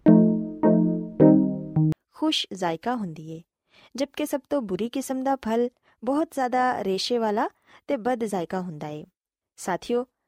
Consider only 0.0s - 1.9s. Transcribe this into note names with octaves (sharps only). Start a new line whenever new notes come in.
F3 A3 D#4
F3 A3 D#4
D#3 G3 C4 D#4
D#3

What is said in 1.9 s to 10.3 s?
ਖੁਸ਼ ਜ਼ਾਇਕਾ ਹੁੰਦੀ ਹੈ ਜਦਕਿ ਸਭ ਤੋਂ ਬੁਰੀ ਕਿਸਮ ਦਾ ਫਲ ਬਹੁਤ ਜ਼ਿਆਦਾ ਰੇਸ਼ੇ ਵਾਲਾ ਤੇ ਬਦ ਜ਼ਾਇਕਾ ਹੁੰਦਾ ਹੈ ਸਾਥੀਓ,